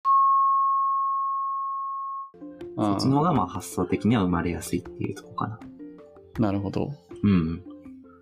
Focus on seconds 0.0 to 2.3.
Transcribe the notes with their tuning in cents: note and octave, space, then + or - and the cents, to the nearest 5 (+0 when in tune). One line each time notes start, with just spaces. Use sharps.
C#6 -30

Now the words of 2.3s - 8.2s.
そっちの方がまあ発想的には生まれやすいっていうとこかな。なるほど。うん。